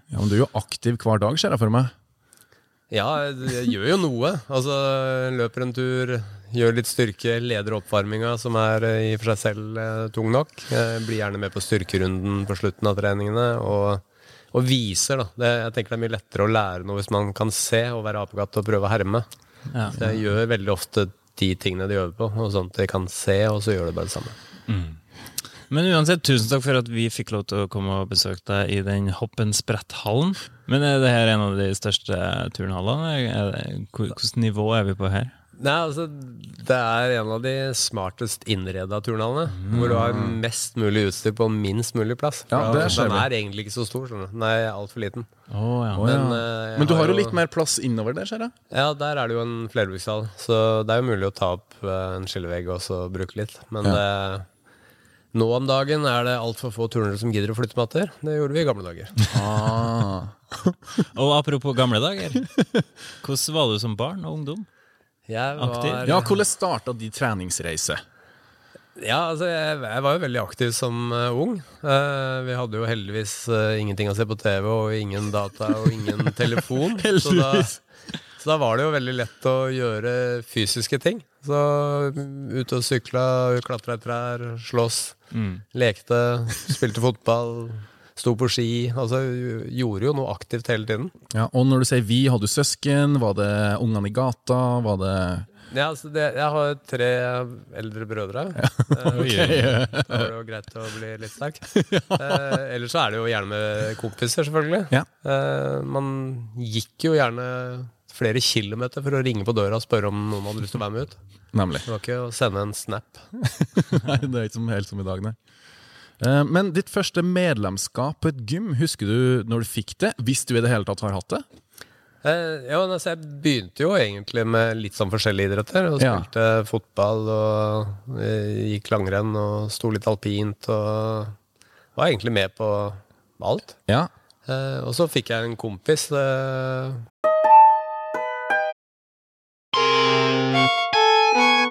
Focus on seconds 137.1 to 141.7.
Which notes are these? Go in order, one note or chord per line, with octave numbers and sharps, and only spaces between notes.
D#5
A5
B4
G5
C3 G#4 A#4 C6
F5 C#6
A4 G#5
B3 C#6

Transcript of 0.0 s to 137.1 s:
Ja, men Du er jo aktiv hver dag, ser jeg for meg. Ja, jeg gjør jo noe. Altså, løper en tur, gjør litt styrke, leder oppvarminga, som er eh, i og for seg selv eh, tung nok. Jeg blir gjerne med på styrkerunden på slutten av treningene, og, og viser, da. Det, jeg tenker det er mye lettere å lære noe hvis man kan se og være apekatt og prøve å herme. Ja. Så jeg gjør veldig ofte de tingene de øver på, og sånn at de kan se, og så gjør de bare det samme. Men uansett, tusen takk for at vi fikk lov til å komme og besøke deg i den hoppenspretthallen. Men er det her en av de største turnhallene? Hvilket nivå er vi på her? Nei, altså, det er en av de smartest innreda turnhallene. Hvor du har mest mulig utstyr på minst mulig plass. Ja, det Den er egentlig ikke så stor, Sånn. Den er altfor liten. Å ja. Men, uh, Men du har jo litt mer plass innover der, ser jeg. Ja, der er det jo en flerbrukshall, så det er jo mulig å ta opp eh, en skillevegg og så bruke litt. Men det, nå om dagen er det altfor få turnere som gidder å flytte matter. Det gjorde vi i gamle dager. Ah. Og apropos gamle dager. Hvordan var du som barn og ungdom? Jeg Aktiv? Ja, hvordan starta de treningsreise? Ja, altså jeg, jeg var jo veldig aktiv som uh, ung. Uh, vi hadde jo heldigvis uh, ingenting å se på TV, og ingen data og ingen telefon. så, da, så da var det jo veldig lett å gjøre fysiske ting. Så mm, ute og sykla, klatra i trær, slåss, lekte, spilte fotball, sto på ski. Altså gjorde jo noe aktivt hele tiden. Ja, og når du sier vi, hadde du søsken? Var det ungene i gata? Var det Ja, altså det, jeg har tre eldre brødre. Eh, Da var det jo greit å bli litt sterk. Eh, ellers så er det jo gjerne med kompiser, selvfølgelig. Ja. Eh, man gikk jo gjerne flere kilometer for å ringe på døra og spørre om noen hadde lyst til å være med ut. Nemlig. Det var ikke å sende en snap. Nei, det er ikke som, helt som i dag, nei. Eh, Men ditt første medlemskap på et gym, husker du når du fikk det? Hvis du i det hele tatt har hatt det? Eh, ja, altså, jeg begynte jo egentlig med litt sånn forskjellige idretter. Og Ja. spilte fotball og eh, gikk langrenn og sto litt alpint og var egentlig med på alt. Ja. Eh, og så fikk jeg en kompis eh,